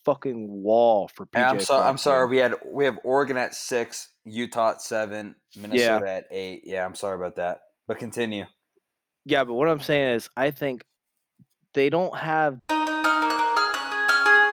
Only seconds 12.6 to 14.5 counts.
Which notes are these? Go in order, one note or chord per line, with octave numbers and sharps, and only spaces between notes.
D#4
D#4
D#4 F6
A#3
F#6
A#3
G#4 F6
C#4 F#6
G#4
C#4 F6
G#4